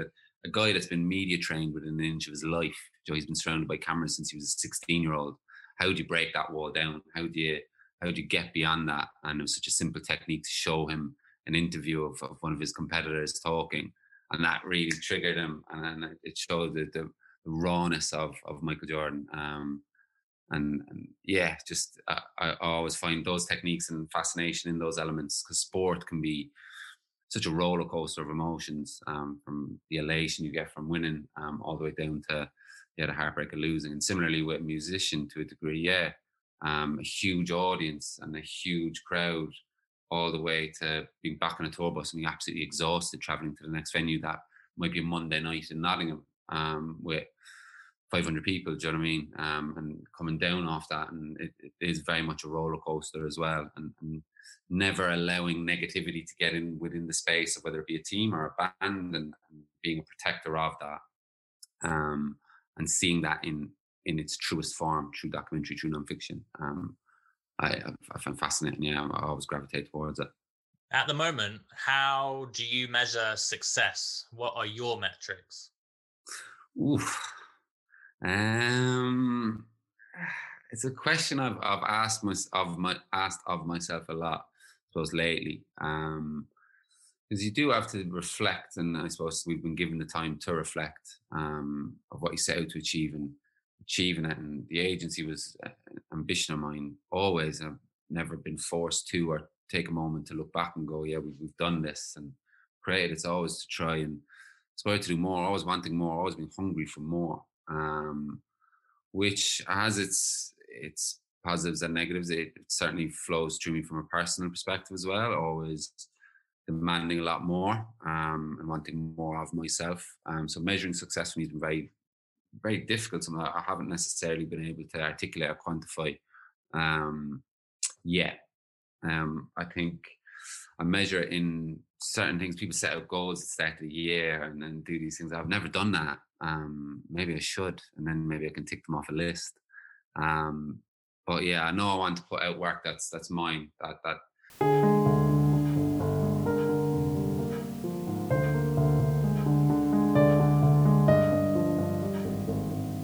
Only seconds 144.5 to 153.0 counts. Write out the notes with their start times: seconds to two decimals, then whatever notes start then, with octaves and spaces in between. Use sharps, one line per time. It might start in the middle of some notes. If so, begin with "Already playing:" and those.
144.61 D3 G#4
144.83 G#3
145.06 D2
145.29 D3
145.53 D3
145.76 G1
146.00 G1
146.22 G#3
146.45 D3 A#4
146.69 D3
146.92 F1
147.14 G3
147.39 A#3
147.61 A#3
147.84 F3
148.07 G#2
148.30 D2 C5
148.54 A#3
148.77 D2
149.00 D2
149.23 G#3
149.46 D3
149.70 D3
149.93 G#3
150.15 D2 D5
150.40 D3
150.63 D2
150.85 G#3
151.08 G2 D#5
151.32 G2
151.55 F3
151.78 G2
152.02 G3
152.25 G#1
152.48 G#1
152.71 G#1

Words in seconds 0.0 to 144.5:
That a guy that's been media trained within an inch of his life, Joe, he's been surrounded by cameras since he was a 16 year old how do you break that wall down? How do you how do you get beyond that? And it was such a simple technique to show him an interview of, of one of his competitors talking, and that really triggered him, and, and it showed the, the, rawness of of Michael Jordan. Um, and, and, yeah, just I, I, always find those techniques and fascination in those elements because sport can be such a roller coaster of emotions um, from the elation you get from winning um, all the way down to yeah, the heartbreak of losing. And similarly with a musician to a degree, yeah, um, a huge audience and a huge crowd all the way to being back on a tour bus and being absolutely exhausted traveling to the next venue that might be a Monday night in Nottingham um, with 500 people, do you know what I mean? Um, and coming down off that, and it, it is very much a roller coaster as well, and, and, never allowing negativity to get in within the space of whether it be a team or a band, and, and being a protector of that. Um, and seeing that in in its truest form through documentary, true nonfiction. Um, I, I find fascinating. Yeah, I always gravitate towards it. At the moment, how do you measure success? What are your metrics? Oof. Um, it's a question I've I've asked my, of my asked of myself a lot. I suppose lately, um, because you do have to reflect, and I suppose we've been given the time to reflect um, of what you set out to achieve and achieving it. And the agency was an ambition of mine always. I've never been forced to or take a moment to look back and go, yeah, we've, we've done this and created. It's always to try and aspire to do more, always wanting more, always being hungry for more, um, which has its its positives and negatives. It, it certainly flows through me from a personal perspective as well. Always demanding a lot more um, and wanting more of myself. Um, so measuring success for me has been very, very difficult. Something I haven't necessarily been able to articulate or quantify um, yet. Um, I think I measure it in certain things. People set out goals at the start of the year and then do these things. I've never done that. Um, maybe I should, and then maybe I can tick them off a list. Um, but yeah, I know I want to put out work that's that's mine. That that